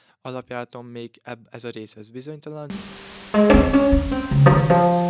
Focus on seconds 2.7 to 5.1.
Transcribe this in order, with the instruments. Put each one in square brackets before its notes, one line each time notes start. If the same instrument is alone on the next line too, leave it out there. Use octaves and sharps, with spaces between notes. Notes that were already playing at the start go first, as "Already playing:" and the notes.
Already playing: [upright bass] G3
G#3
C#4
C4
C#4
C#4
C4
C#3
F3
D#3
F3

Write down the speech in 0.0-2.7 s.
alapjáraton még ebb, ez a rész ez bizonytalan,